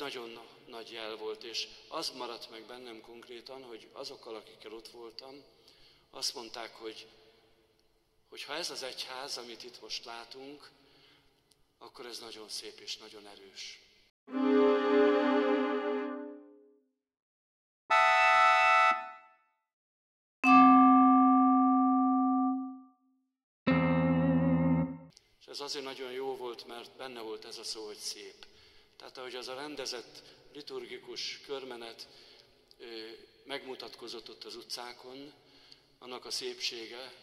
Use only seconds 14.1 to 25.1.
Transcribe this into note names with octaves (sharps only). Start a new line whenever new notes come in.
C4 D4 G#4
E5 F#5 A5 D#6 E6
C4 F#5 D6
E2 C4